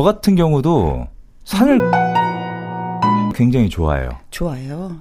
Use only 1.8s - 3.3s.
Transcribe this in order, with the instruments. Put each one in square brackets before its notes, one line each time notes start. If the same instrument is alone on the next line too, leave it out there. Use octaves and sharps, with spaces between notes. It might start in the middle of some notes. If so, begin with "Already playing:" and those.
Already playing: [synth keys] A#2 F3 B3 [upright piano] B4
[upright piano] F#5
A#5
[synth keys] A#2 G#3 D4 [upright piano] B5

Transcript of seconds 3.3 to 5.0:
굉장히 좋아해요. 좋아요.